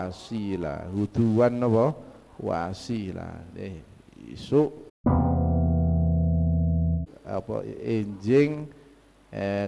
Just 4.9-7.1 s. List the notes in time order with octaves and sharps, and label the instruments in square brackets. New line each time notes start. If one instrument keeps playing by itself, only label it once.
[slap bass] E2 C3 A#3 B3